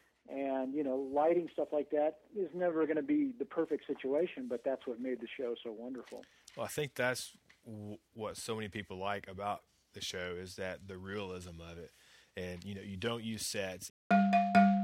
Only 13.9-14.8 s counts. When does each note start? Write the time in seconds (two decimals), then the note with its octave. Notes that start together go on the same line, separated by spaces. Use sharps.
14.11 G3 F5
14.33 F5
14.55 G3 F5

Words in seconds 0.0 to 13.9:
And, you know, lighting stuff like that is never going to be the perfect situation, but that's what made the show so wonderful. Well, I think that's w- what so many people like about the show is that the realism of it. And you know you don't use sets.